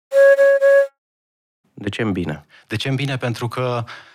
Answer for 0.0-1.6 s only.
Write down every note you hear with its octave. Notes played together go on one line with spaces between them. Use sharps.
C#5
C#5
C#5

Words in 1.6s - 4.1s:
De ce în bine? De ce în bine? Pentru că